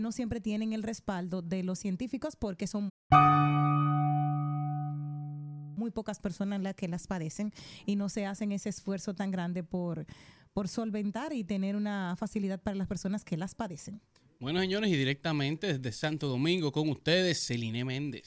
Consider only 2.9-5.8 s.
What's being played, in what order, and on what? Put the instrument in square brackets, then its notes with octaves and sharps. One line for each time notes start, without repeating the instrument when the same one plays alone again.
[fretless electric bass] D3 [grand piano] F#5 D6 D#6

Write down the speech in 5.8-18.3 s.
muy pocas personas las que las padecen y no se hacen ese esfuerzo tan grande por, por solventar y tener una facilidad para las personas que las padecen. Bueno, señores, y directamente desde Santo Domingo con ustedes, Celine Méndez.